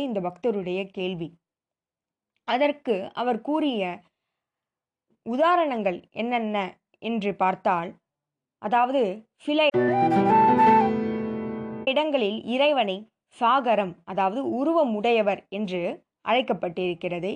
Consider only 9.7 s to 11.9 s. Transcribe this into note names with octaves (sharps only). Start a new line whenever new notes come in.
B2 D5
B2 G5
E3
G5
G3
G5
A3 A5
B3
A5
A3
G5